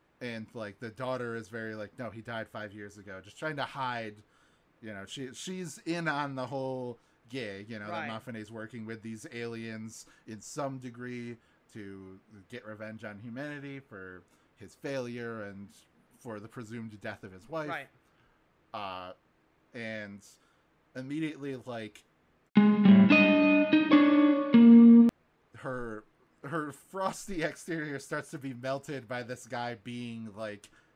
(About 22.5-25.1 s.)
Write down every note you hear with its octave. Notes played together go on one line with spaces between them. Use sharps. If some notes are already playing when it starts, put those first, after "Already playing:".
G#3
A2 G3
D4 D#5
D#4
D4 C#5
A#3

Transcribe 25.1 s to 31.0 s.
her her frosty exterior starts to be melted by this guy being like